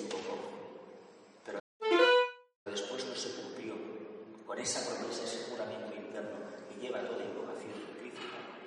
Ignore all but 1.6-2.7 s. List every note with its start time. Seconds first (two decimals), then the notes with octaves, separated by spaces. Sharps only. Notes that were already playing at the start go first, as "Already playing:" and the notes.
1.82 A4
1.91 F4
1.99 B4